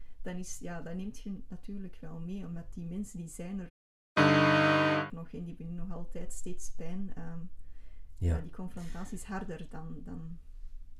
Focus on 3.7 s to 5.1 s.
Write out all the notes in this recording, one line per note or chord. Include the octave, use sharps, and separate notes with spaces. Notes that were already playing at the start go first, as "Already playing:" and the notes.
G2 D3 D#4